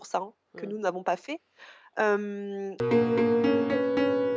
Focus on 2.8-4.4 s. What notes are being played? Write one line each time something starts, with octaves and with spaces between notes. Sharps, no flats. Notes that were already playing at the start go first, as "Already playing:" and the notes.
Already playing: B2 A#4
A#3
A#3
C#4
C#4 B4 C#5
C#4